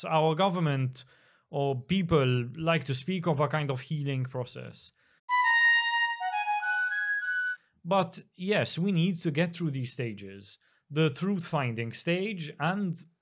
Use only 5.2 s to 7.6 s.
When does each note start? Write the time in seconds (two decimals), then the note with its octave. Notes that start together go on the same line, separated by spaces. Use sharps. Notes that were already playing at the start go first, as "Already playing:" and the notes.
5.29 B5
5.43 A#5
6.20 F#5
6.32 G#5
6.46 G#5
6.61 F#6
6.90 G#6
7.21 F#6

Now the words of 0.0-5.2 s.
Our government or people like to speak of a kind of healing process.